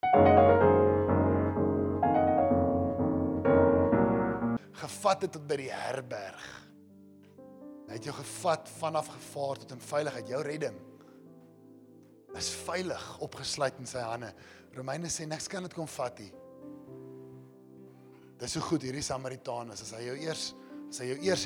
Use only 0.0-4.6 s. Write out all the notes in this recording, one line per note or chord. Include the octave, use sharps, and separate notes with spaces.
F#5
F#1 F#2 D#3 G#3 C#5 F5
D#5 F#5
C#5 F5
A#4
F#1 F#2 D#3 G#3 G#4 C5
F#1 F#2 D#3 G#3
F#1 F#2 D#3 G#3
F#1 F2 D#3 F5 G#5
D#5 F#5
D#5 F#5
C#5 F5
F#1 F2 D#3
F#1 F2 D#3
F#1 F2 D#3 A#4 C#5
C2 A#2 F#3
A#2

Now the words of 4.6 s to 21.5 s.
gevat het tot by die herberg. Hy het jou gevat vanaf gevaar tot in veiligheid, jou redding. Is veilig opgesluit in sy hande. Romeine sê niks kan dit kom vat nie. Dis so goed hierdie Samaritaan is as hy jou eers as hy jou eers